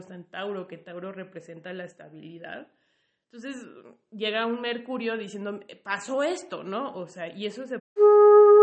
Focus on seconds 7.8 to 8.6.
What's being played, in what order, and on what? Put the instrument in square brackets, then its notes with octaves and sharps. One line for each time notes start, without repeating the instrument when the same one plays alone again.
[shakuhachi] G#4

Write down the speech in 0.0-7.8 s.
está en Tauro, que Tauro representa la estabilidad. Entonces llega un Mercurio diciendo, pasó esto, ¿no? O sea, y eso se